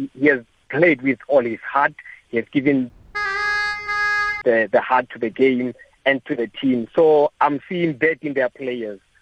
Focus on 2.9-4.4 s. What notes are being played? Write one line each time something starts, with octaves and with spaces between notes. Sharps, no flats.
G#4
G4
G#4
G#4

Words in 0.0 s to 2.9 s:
he has played with all his heart. He has given